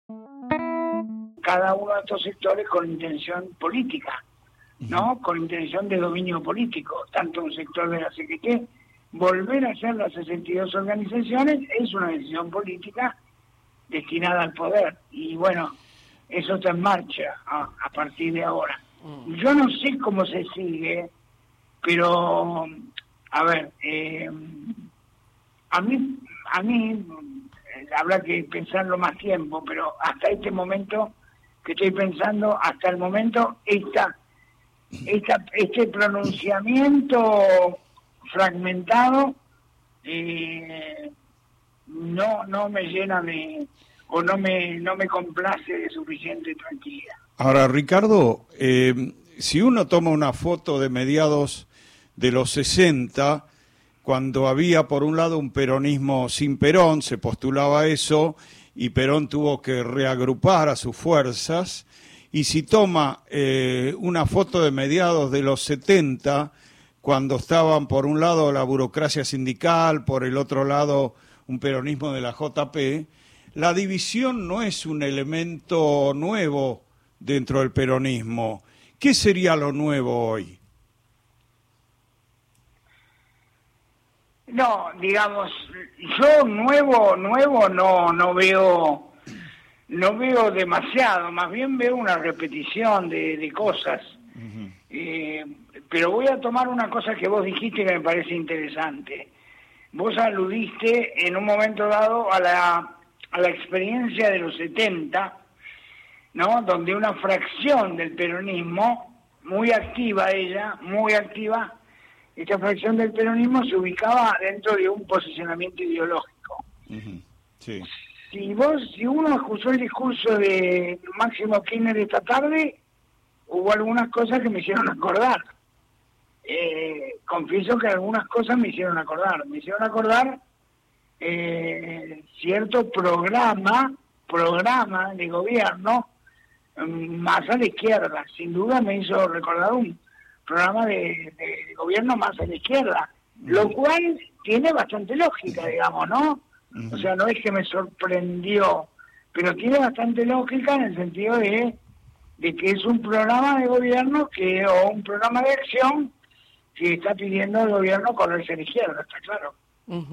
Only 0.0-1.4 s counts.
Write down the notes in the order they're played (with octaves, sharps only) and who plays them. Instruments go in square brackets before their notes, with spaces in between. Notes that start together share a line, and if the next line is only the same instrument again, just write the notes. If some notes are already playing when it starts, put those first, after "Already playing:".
[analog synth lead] A3
C#4
B3
[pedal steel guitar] D#4
E4
[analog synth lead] A3
A3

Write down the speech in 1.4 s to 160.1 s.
cada uno de estos sectores con intención política, ¿no? Con intención de dominio político, tanto un sector de la CGT, volver a hacer las 62 organizaciones es una decisión política destinada al poder y bueno, eso está en marcha a, a partir de ahora. Mm. Yo no sé cómo se sigue, pero a ver, eh, a mí, a mí habrá que pensarlo más tiempo, pero hasta este momento que estoy pensando, hasta el momento, esta, esta este pronunciamiento fragmentado eh, no no me llena de o no me no me complace de suficiente tranquilidad. Ahora, Ricardo, eh, si uno toma una foto de mediados de los 60, cuando había por un lado un peronismo sin Perón, se postulaba eso, y Perón tuvo que reagrupar a sus fuerzas, y si toma eh, una foto de mediados de los 70, cuando estaban por un lado la burocracia sindical, por el otro lado un peronismo de la JP, la división no es un elemento nuevo dentro del peronismo. ¿Qué sería lo nuevo hoy? No, digamos, yo nuevo, nuevo no, no veo, no veo demasiado, más bien veo una repetición de, de cosas. Uh -huh. eh, pero voy a tomar una cosa que vos dijiste que me parece interesante. Vos aludiste en un momento dado a la, a la experiencia de los 70, ¿no? Donde una fracción del peronismo, muy activa ella, muy activa, esta fracción del peronismo se ubicaba dentro de un posicionamiento ideológico. Uh -huh. sí. si vos, si uno escuchó el discurso de Máximo Kirchner esta tarde, hubo algunas cosas que me hicieron acordar. Eh, confieso que algunas cosas me hicieron acordar. Me hicieron acordar eh, cierto programa, programa de gobierno mm, más a la izquierda. Sin duda me hizo recordar un programa de, gobierno más a la izquierda, lo cual tiene bastante lógica, digamos, ¿no? O sea, no es que me sorprendió, pero tiene bastante lógica en el sentido de, de que es un programa de gobierno que o un programa de acción que está pidiendo el gobierno correrse a la izquierda, está claro.